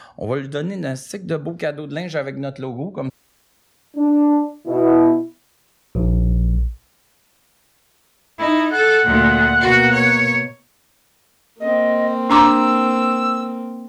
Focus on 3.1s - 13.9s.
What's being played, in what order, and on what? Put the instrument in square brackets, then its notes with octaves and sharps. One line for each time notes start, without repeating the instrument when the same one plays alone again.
[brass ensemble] D4
B2 E4
[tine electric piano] A#1
[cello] D#4 [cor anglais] E4
[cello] A4 [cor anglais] F#5
[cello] D2 A#2
[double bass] B2 A#3 [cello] F#4
[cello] C#5
[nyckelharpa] A#3 C4 [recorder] D#5
[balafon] D4 A#5 D6 [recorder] E6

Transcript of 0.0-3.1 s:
On va lui donner un stick de beaux cadeaux de linge avec notre logo, comme